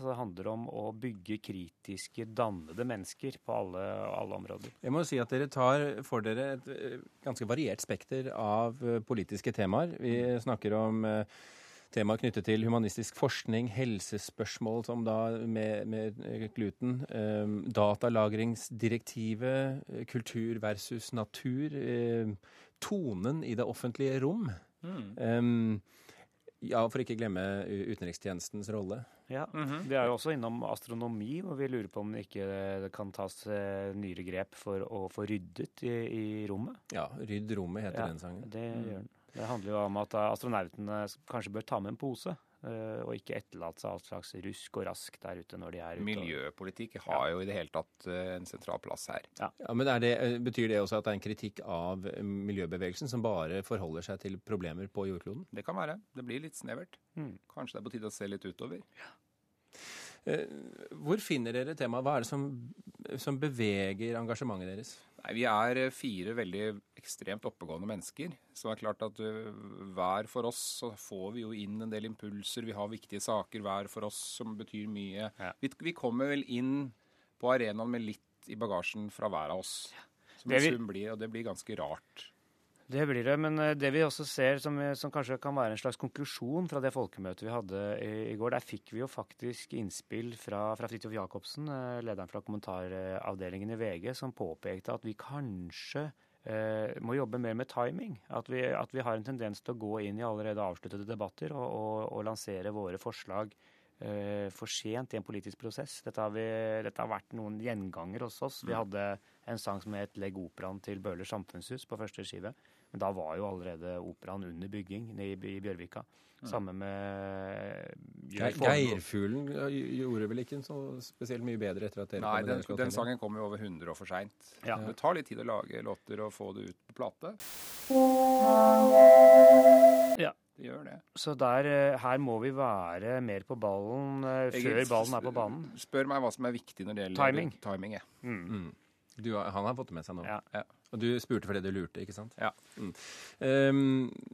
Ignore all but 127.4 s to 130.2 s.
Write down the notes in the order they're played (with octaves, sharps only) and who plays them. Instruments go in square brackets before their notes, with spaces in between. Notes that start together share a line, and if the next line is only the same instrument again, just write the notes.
[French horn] C4
[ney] A3
E5